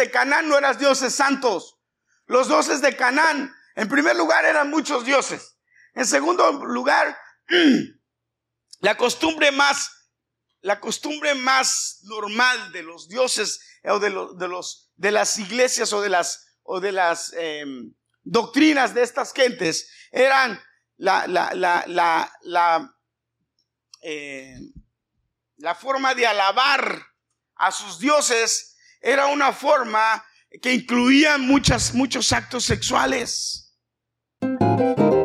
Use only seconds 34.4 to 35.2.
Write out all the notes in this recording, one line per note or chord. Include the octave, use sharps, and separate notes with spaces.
C4
A2 F3 C#4 F4 F#4 G#5
C4 B4 E5 G5
D3 G#3 A#3 D#4 E4 A#4
D#2 G4 C5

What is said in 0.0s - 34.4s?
de Canaán no eran dioses santos. Los dioses de Canaán, en primer lugar, eran muchos dioses. En segundo lugar, la costumbre más, la costumbre más normal de los dioses o de, los, de, los, de las iglesias o de las, o de las em, doctrinas de estas gentes eran la, la, la, la, em, la forma de alabar a sus dioses era una forma que incluía muchas, muchos actos sexuales.